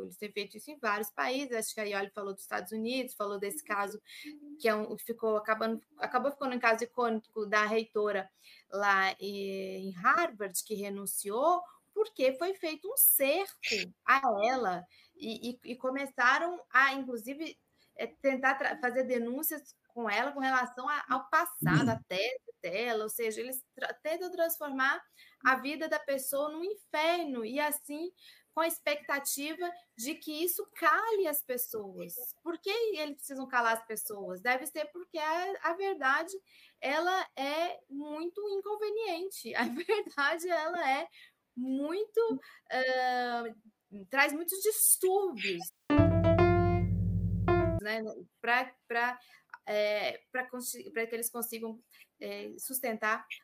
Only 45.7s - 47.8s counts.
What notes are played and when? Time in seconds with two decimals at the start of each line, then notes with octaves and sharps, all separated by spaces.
45.90 D4
45.97 A1 G2 F3 E4
46.11 E4
46.24 E4
46.38 F4
47.48 F4
47.60 E4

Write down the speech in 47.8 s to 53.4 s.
né? Para é, para que eles consigam é, sustentar